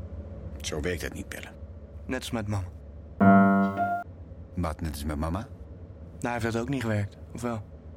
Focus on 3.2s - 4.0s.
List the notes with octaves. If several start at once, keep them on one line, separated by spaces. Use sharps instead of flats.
G2
F5